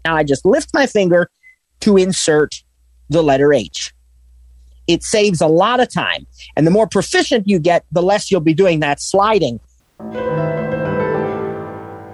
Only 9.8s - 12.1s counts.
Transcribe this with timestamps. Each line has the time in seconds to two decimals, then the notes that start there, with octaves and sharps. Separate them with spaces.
10.00 A1
10.15 B4
10.18 C5
10.29 D#3
10.37 E5
10.57 A1 C5
10.72 C5
10.85 G2 B4
11.00 A4
11.14 A1 G4